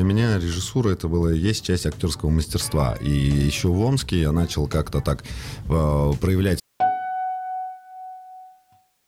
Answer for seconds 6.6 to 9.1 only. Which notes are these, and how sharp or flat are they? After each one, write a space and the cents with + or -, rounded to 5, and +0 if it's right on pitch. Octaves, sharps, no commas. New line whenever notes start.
F#5 +10